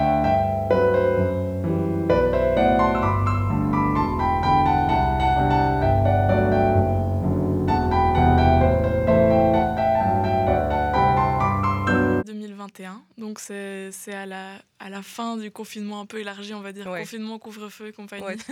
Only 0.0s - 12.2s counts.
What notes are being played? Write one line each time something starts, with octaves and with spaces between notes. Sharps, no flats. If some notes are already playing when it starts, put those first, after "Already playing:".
Already playing: D2 D3 A3 D5 E5 F#5 G5
G2 E5 G5
F#3 C4 B4
C5
F#2
E3 G3
B1 B4 D5
C5 E5
A2 F#3 B3 D5 F#5
A5 C6
E6
G1 B5 D6
C6 E6
G2 D3 A3
B5 D6
E1 A5 C6
G5 B5
E2 D3 G5 B5
F#5 A5
C2 F#5 A5
F#5 A5
C3 G3 D4
F#5 A5
G1 E5 G5
D5 F#5
G2 F#3 A3 D5 F#5
E5 G5
F#1
F#2 D3 F#3
E1 F#5 A5
G5 B5
E2 C3 E3 B3 F#5 A5
E5 G5
A1 C5
C5
A2 E3 A3 C5 E5
E5 G5
A1 F#5 A5
E5 G5
A5
G2 F#3 E5 G5
E5 G5
D2 D5 F#5
F#5 A5
C3 G3 C4 G5 B5
A5 C6
G2 B5 D6
C6 E6
F#3 B3 D4 E6 G6